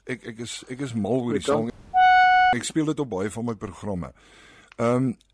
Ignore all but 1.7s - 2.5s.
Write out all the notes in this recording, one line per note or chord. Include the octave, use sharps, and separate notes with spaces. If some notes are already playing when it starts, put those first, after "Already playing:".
F#5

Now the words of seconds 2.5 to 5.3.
Ek speel dit op baie van my programme. Ehm um,